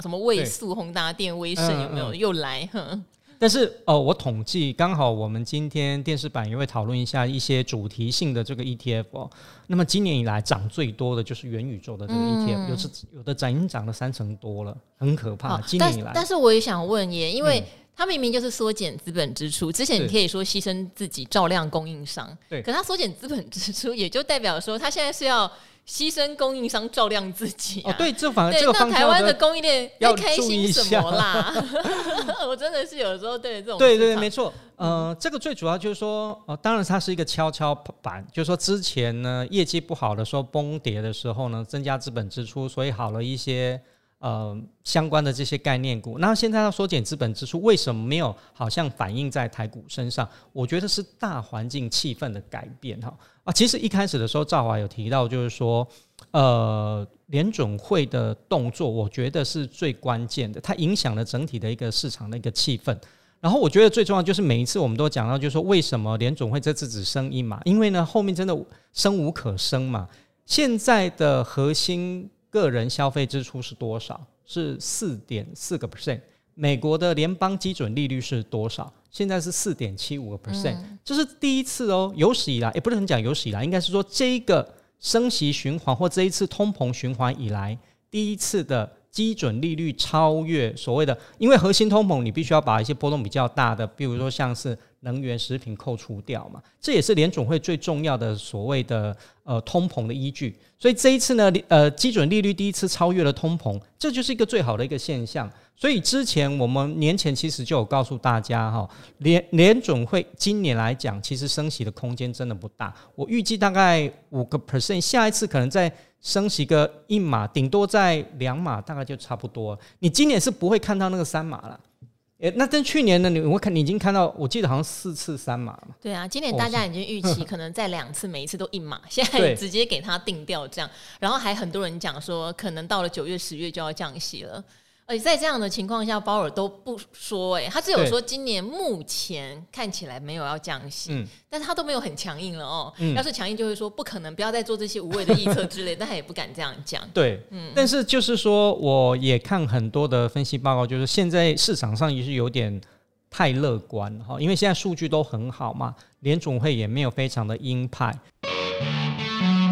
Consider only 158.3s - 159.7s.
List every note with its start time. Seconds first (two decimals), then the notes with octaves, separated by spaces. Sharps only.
158.44 A#4 C#5
158.80 D2
159.19 A3
159.41 F#3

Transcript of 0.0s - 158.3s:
什么位速、宏达电、威盛有没有、嗯嗯、又来？哼。但是哦，我统计刚好，我们今天电视版也会讨论一下一些主题性的这个 ETF 哦。那么今年以来涨最多的就是元宇宙的这个 ETF，、嗯、有是有的涨已经涨了三成多了，很可怕。哦、今年以来，但，但是我也想问耶，因为它明明就是缩减资本支出，之前你可以说牺牲自己照亮供应商，对，可它缩减资本支出，也就代表说它现在是要。牺牲供应商照亮自己、啊、哦，对，这反而这个方，台湾的供应链要开心什么啦？我真的是有时候对这种对对对，没错。呃，这个最主要就是说，呃，当然它是一个跷跷板，就是说之前呢业绩不好的时候崩跌的时候呢，增加资本支出，所以好了一些。呃，相关的这些概念股，那现在要缩减资本支出，为什么没有好像反映在台股身上？我觉得是大环境气氛的改变哈啊。其实一开始的时候，赵华有提到，就是说，呃，联准会的动作，我觉得是最关键的，它影响了整体的一个市场的一个气氛。然后我觉得最重要就是每一次我们都讲到，就是说为什么联准会这次只升一码？因为呢，后面真的升无可升嘛。现在的核心。个人消费支出是多少？是四点四个 percent。美国的联邦基准利率是多少？现在是四点七五个 percent。这是第一次哦，有史以来，也不是很讲有史以来，应该是说这一个升息循环或这一次通膨循环以来第一次的基准利率超越所谓的，因为核心通膨你必须要把一些波动比较大的，比如说像是。能源、食品扣除掉嘛，这也是联准会最重要的所谓的呃通膨的依据。所以这一次呢，呃基准利率第一次超越了通膨，这就是一个最好的一个现象。所以之前我们年前其实就有告诉大家哈，联联准会今年来讲，其实升息的空间真的不大。我预计大概五个 percent，下一次可能在 升息个一码，顶多在两码，大概就差不多。你今年是不会看到那个三码了。诶，那跟去年呢？你我看你已经看到，我记得好像四次三码嘛。对啊，今年大家已经预期可能在两次，每一次都一码，现在直接给它定掉这样。然后还很多人讲说，可能到了九月、十月就要降息了。而且在这样的情况下，鲍尔都不说、欸，诶，他只有说今年目前看起来没有要降息，嗯，但是他都没有很强硬了哦。嗯、要是强硬，就会说不可能，不要再做这些无谓的预测之类， 但他也不敢这样讲。对，嗯，但是就是说，我也看很多的分析报告，就是现在市场上也是有点太乐观哈，因为现在数据都很好嘛，联总会也没有非常的鹰派，